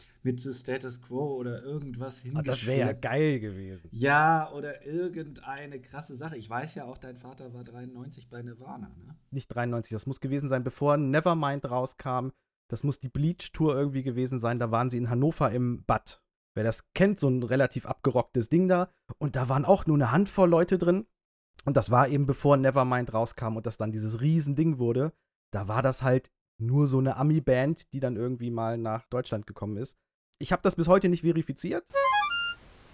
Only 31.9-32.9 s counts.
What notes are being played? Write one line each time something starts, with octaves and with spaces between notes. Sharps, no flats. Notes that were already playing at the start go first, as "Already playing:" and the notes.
C#5
C6
G#5
D6
F6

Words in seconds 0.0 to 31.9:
mit The Status Quo oder irgendwas oh, das wäre ja geil gewesen. Ja, oder irgendeine krasse Sache. Ich weiß ja auch, dein Vater war 93 bei Nirvana, ne? nicht 93, das muss gewesen sein, bevor Nevermind rauskam. Das muss die Bleach-Tour irgendwie gewesen sein. Da waren sie in Hannover im Bad. Wer das kennt, so ein relativ abgerocktes Ding da. Und da waren auch nur eine Handvoll Leute drin. Und das war eben bevor Nevermind rauskam und das dann dieses Riesending wurde. Da war das halt nur so eine Ami-Band, die dann irgendwie mal nach Deutschland gekommen ist. Ich habe das bis heute nicht verifiziert.